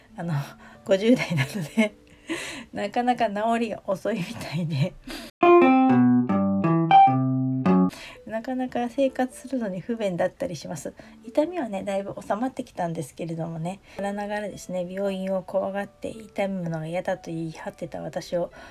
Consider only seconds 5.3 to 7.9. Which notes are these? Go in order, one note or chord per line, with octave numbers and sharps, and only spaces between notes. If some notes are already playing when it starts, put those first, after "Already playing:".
F4
C4
B2
G2
E3
G5
C3
F#2